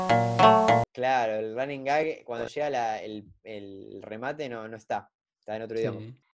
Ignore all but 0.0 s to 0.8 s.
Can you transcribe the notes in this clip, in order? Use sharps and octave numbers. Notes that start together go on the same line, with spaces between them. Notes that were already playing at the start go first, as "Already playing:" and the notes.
Already playing: F#3
A#2
F#3 A3
A#2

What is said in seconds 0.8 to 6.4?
Claro, el running gag, cuando llega la- el, el remate, no, no está. Está en otro idioma.